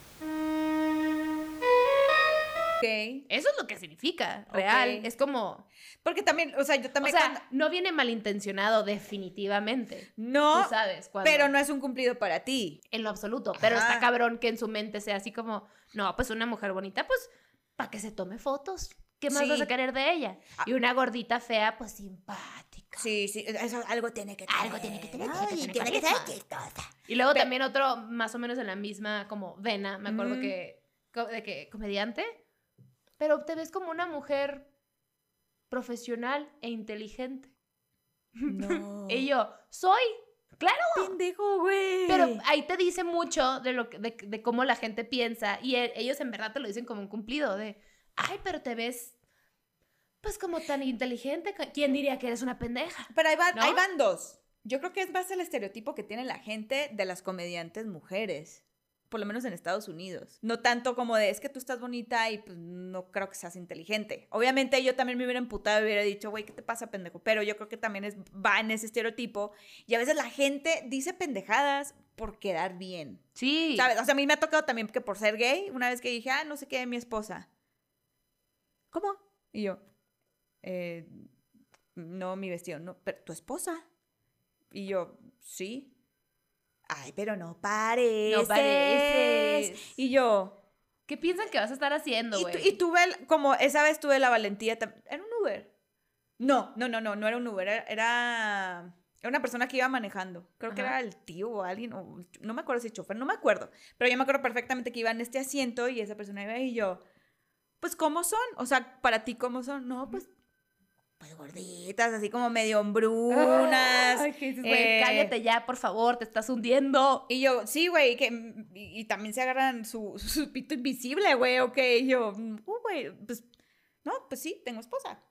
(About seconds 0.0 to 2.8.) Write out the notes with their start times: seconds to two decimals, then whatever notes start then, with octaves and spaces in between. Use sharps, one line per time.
0.21 D#4
1.62 B4
1.85 C#5
2.08 D#5
2.55 E5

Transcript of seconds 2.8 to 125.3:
Eso es lo que significa, real. Es como, Porque también, o sea, yo o también. sea, cuando- no viene malintencionado definitivamente. No, Tú sabes pero no es un cumplido para ti. En lo absoluto. Pero está cabrón que en su mente sea así como, no, pues una mujer bonita, pues, para que se tome fotos. ¿Qué más Sí. vas a querer de ella? Y una gordita fea, pues simpática. Sí, sí, eso algo tiene que tener. Algo tiene que tener, ¿no? tiene tiene que. Y luego también otro, más o menos en la misma como vena, me acuerdo Mm. que, de que comediante, pero te ves como una mujer profesional e inteligente. No. Y yo, soy, claro, pendejo, güey. pero ahí te dice mucho de, lo que, de, de cómo la gente piensa y e- ellos en verdad te lo dicen como un cumplido de, ay, pero te ves pues como tan inteligente, ¿quién diría que eres una pendeja? Pero ahí, va- ¿No? ahí van dos. Yo creo que es más el estereotipo que tiene la gente de las comediantes mujeres. Por lo menos en Estados Unidos. No tanto como de es que tú estás bonita y pues no creo que seas inteligente. Obviamente yo también me hubiera emputado y hubiera dicho, güey, ¿qué te pasa, pendejo? Pero yo creo que también es, va en ese estereotipo. Y a veces la gente dice pendejadas por quedar bien. Sí. ¿Sabes? O sea, a mí me ha tocado también que por ser gay, una vez que dije, ah, no sé qué, mi esposa. ¿Cómo? Y yo, eh, no, mi vestido, no, pero tu esposa. Y yo, sí. Ay, pero no pareces. No pareces. Y yo, ¿Qué piensan que vas a estar haciendo, y, güey? tu- y tuve, el- como esa vez tuve la valentía, ¿era un Uber? No, no, no, no, no era un Uber, era, era una persona que iba manejando. Creo que era el tío o alguien, o no me acuerdo si chofer, no me acuerdo. Pero yo me acuerdo perfectamente que iba en este asiento y esa persona iba y yo, pues, ¿cómo son? O sea, para ti, ¿cómo son? No, pues, pues gorditas, así como medio hombrunas. Ay, dices, güey, eh, cállate ya, por favor, te estás hundiendo. y yo, sí, güey, que, y, y también se agarran su, su pito invisible, güey, ok. Y yo, uh, güey, pues, no, pues sí, tengo esposa.